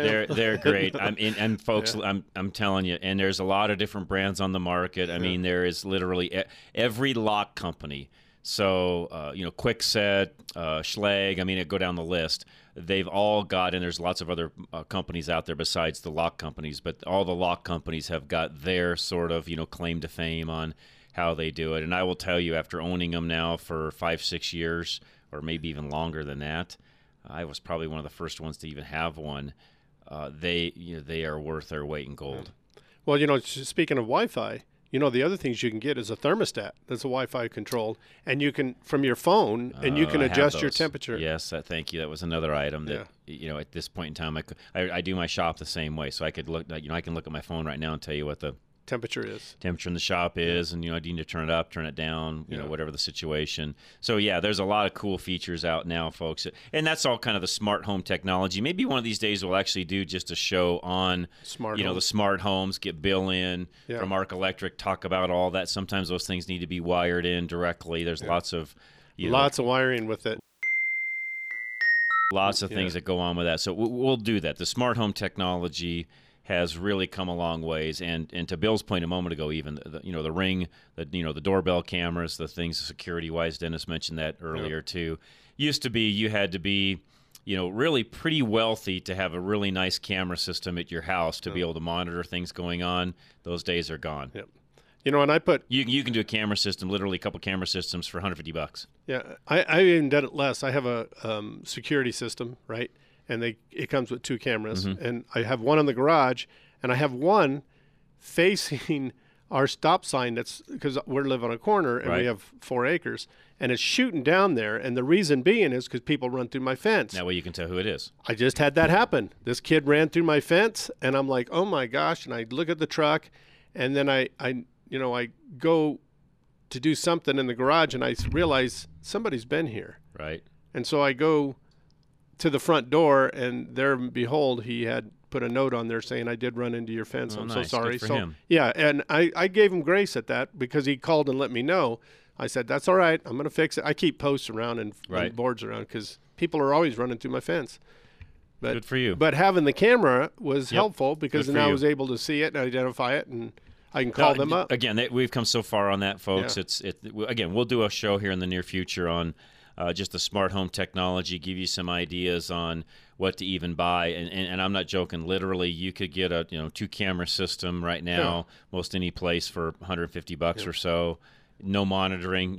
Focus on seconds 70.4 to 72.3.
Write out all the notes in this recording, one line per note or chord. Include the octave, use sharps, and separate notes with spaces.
C7
B6
A#6
E6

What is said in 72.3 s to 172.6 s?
lots of Yeah. things that go on with that. So we'll do that. The smart home technology has really come a long ways, and and to Bill's point a moment ago, even the, you know the ring, the you know the doorbell cameras, the things security wise. Dennis mentioned that earlier too. Used to be you had to be. You know, really pretty wealthy to have a really nice camera system at your house to be able to monitor things going on. Those days are gone. Yep. You know, and I put You you can do a camera system, literally a couple camera systems for 150 bucks. Yeah, I, I even done it less. I have a um, security system, right? And they it comes with two cameras, Mhm. and I have one in the garage, and I have one facing our stop sign. That's because we live on a corner and Right. we have four acres, and it's shooting down there. And the reason being is because people run through my fence. That way you can tell who it is. I just had that happen. This kid ran through my fence, and I'm like, oh my gosh! And I look at the truck, and then I, I, you know, I go to do something in the garage, and I realize somebody's been here. Right. And so I go to the front door, and there, behold, he had put a note on there saying, "I did run into your fence. Oh, I'm nice. so sorry." so him. yeah, and I, I gave him grace at that because he called and let me know. I said, "That's all right. I'm going to fix it." I keep posts around and, and boards around because people are always running through my fence. But, Good for you. But having the camera was Yep. helpful because now I was able to see it and identify it, and I can call No, them up. Again, they, we've come so far on that, folks. Yeah. It's it. Again, we'll do a show here in the near future on uh, just the smart home technology. Give you some ideas on what to even buy, and, and, and I'm not joking. Literally, you could get a you know two camera system right now, most any place for 150 bucks or so. No monitoring.